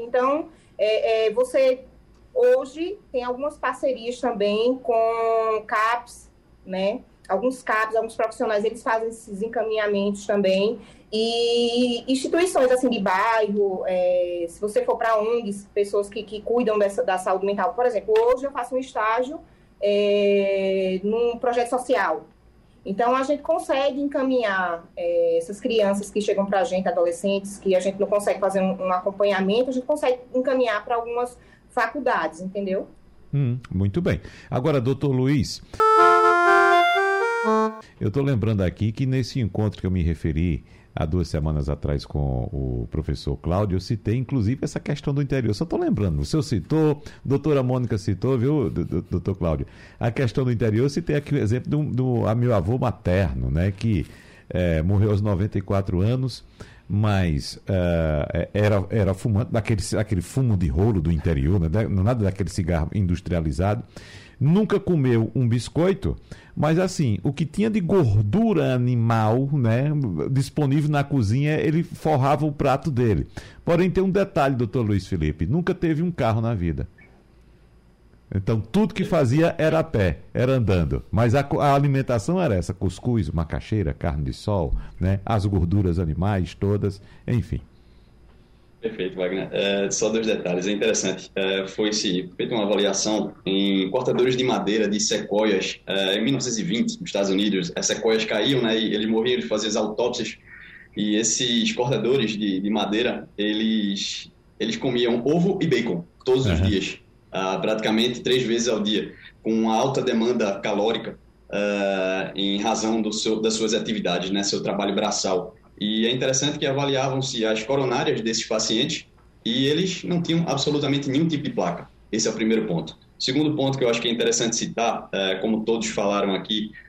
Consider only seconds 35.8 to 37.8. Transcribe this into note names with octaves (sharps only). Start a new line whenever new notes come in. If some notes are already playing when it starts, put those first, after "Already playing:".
Already playing: A4
F4
F4
G4
F5
G4
A#4
A3